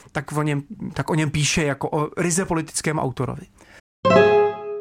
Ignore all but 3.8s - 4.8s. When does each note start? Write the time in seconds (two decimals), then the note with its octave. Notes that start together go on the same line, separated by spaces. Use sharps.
4.05 C5
4.10 E5
4.16 G#4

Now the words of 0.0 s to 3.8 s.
tak o něm, tak o něm píše jako o ryze politickém autorovi.